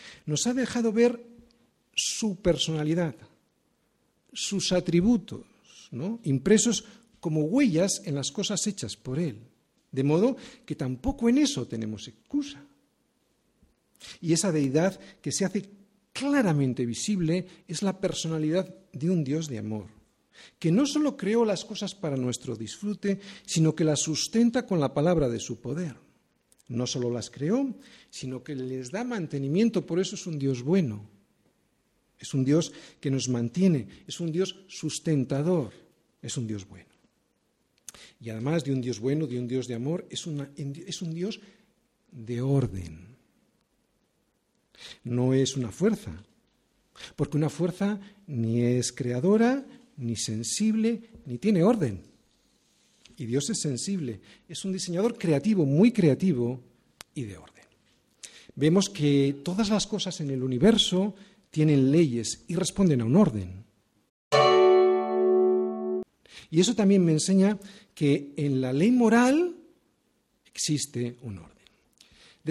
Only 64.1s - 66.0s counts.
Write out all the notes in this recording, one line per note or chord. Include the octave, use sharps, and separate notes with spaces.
A3 F#4 D5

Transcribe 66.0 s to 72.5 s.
Y eso también me enseña que en la ley moral existe un orden. De